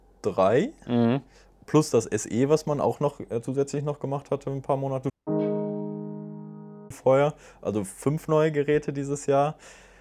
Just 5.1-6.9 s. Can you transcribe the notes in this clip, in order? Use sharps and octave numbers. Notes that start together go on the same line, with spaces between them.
D#3 G#3 D#4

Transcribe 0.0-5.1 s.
drei. Mhm. Plus das SE, was man auch noch äh, zusätzlich noch gemacht hatte, ein paar Monate